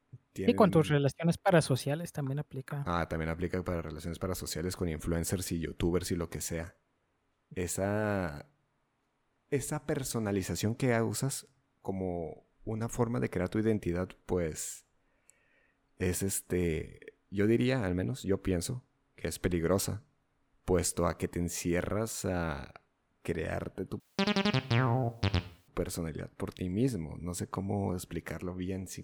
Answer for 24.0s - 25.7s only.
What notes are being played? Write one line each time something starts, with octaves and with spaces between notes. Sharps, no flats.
G3
G#3
G3
G#3
C3
A#2
C3
A#2
C3
A#2
G2
F2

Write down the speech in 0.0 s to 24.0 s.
y con tus relaciones parasociales también aplica. Ah, también aplica para relaciones parasociales con influencers y youtubers y lo que sea. Esa... esa personalización que usas como una forma de crear tu identidad, pues es este, yo diría, al menos yo pienso, que es peligrosa, puesto a que te encierras a crearte tu